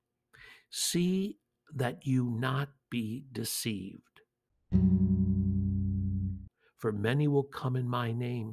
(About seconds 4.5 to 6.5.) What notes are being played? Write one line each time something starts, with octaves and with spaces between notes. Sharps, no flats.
B1 F#2 F#3 G3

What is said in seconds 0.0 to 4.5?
See that you not be deceived,